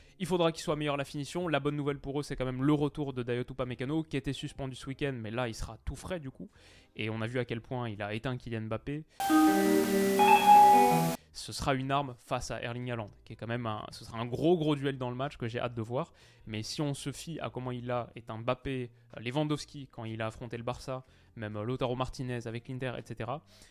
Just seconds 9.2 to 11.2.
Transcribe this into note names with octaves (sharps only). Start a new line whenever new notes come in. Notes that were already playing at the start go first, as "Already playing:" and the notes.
Already playing: G5
D#4
G3
A#2
G3
C2
A#2 G#5
A5
C2 G#5
G3
B3
E3